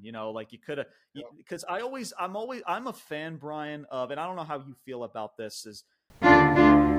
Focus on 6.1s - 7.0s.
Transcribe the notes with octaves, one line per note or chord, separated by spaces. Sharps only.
D#2 D3 D4 F4
D2 D3 D4 F4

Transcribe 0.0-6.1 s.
You know, like you could have because I always I'm always I'm a fan, Brian, of and I don't know how you feel about this is